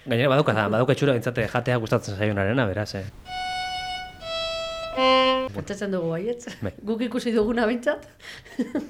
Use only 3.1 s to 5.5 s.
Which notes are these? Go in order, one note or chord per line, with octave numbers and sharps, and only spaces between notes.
F#5
E5
C4